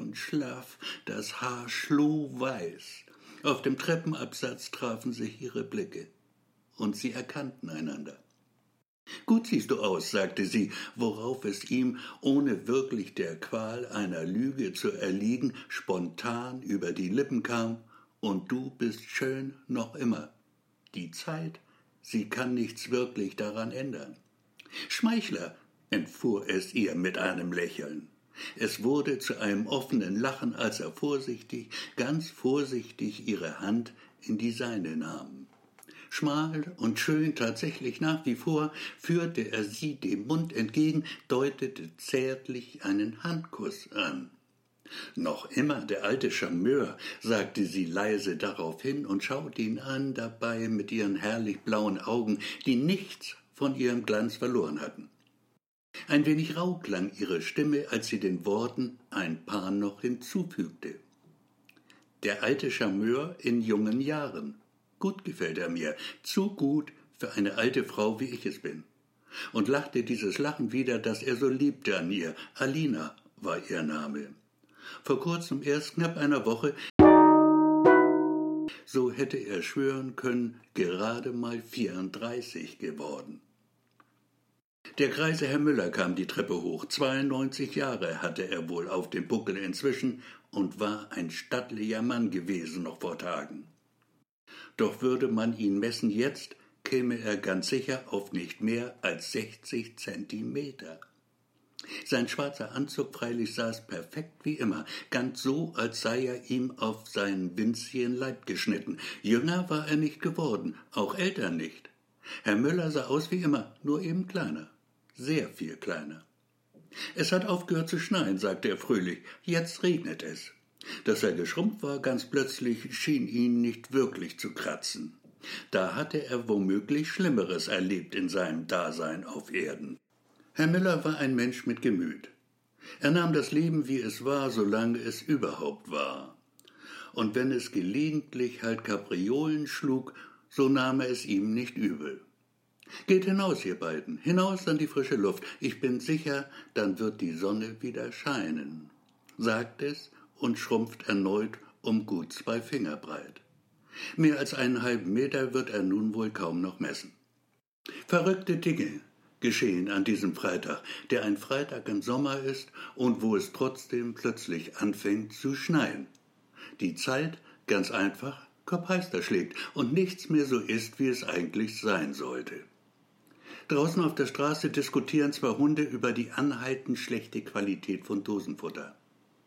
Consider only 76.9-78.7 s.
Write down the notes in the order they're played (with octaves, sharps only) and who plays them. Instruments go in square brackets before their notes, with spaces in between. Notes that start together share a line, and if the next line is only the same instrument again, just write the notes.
[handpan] D#4 [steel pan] F#4 G#4 D5
[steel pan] E4 F#4 B4